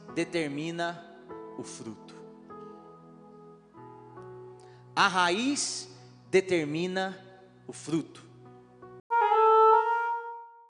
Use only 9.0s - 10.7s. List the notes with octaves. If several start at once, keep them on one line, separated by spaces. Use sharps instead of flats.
A#4
G#4
A4
A#4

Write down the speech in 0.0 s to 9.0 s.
determina o fruto. A raiz determina o fruto.